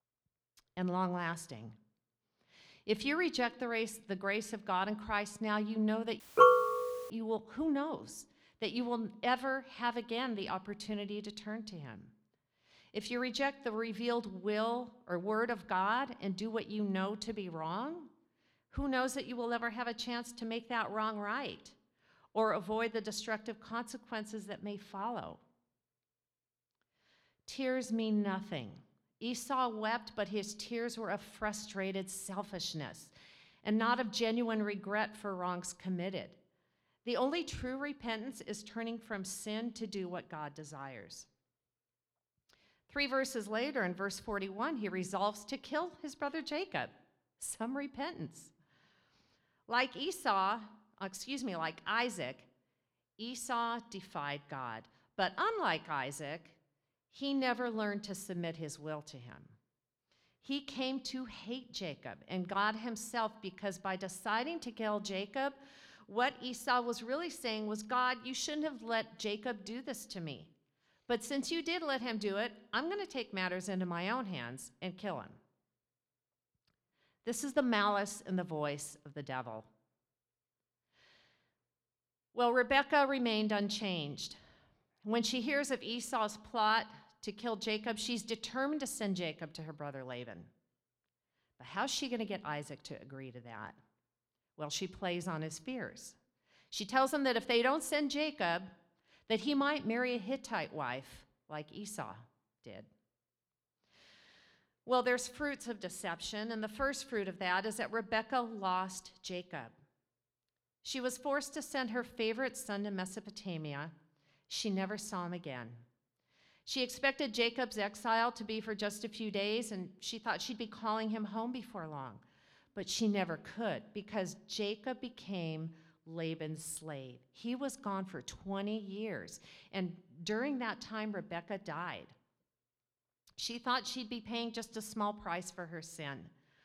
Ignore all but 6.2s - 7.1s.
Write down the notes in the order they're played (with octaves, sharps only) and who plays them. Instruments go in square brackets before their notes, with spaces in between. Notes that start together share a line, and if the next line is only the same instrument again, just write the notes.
[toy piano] A4 B4 C#6 D6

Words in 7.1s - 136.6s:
you will, who knows, that you will ever have again the opportunity to turn to Him. If you reject the revealed will or word of God and do what you know to be wrong, who knows that you will ever have a chance to make that wrong right or avoid the destructive consequences that may follow. Tears mean nothing. Esau wept, but his tears were of frustrated selfishness and not of genuine regret for wrongs committed. The only true repentance is turning from sin to do what God desires. Three verses later, in verse 41, he resolves to kill his brother Jacob. Some repentance. Like Esau, uh, excuse me, like Isaac, Esau defied God. But unlike Isaac, he never learned to submit his will to him. He came to hate Jacob and God himself because by deciding to kill Jacob, what Esau was really saying was, God, you shouldn't have let Jacob do this to me. But since you did let him do it, I'm going to take matters into my own hands and kill him. This is the malice in the voice of the devil. Well, Rebekah remained unchanged. When she hears of Esau's plot to kill Jacob, she's determined to send Jacob to her brother Laban. But how's she going to get Isaac to agree to that? Well, she plays on his fears. She tells him that if they don't send Jacob, that he might marry a Hittite wife like Esau did. Well, there's fruits of deception, and the first fruit of that is that Rebekah lost Jacob. She was forced to send her favorite son to Mesopotamia. She never saw him again. She expected Jacob's exile to be for just a few days, and she thought she'd be calling him home before long. But she never could because Jacob became Laban's slave. He was gone for 20 years, and during that time, Rebecca died. She thought she'd be paying just a small price for her sin.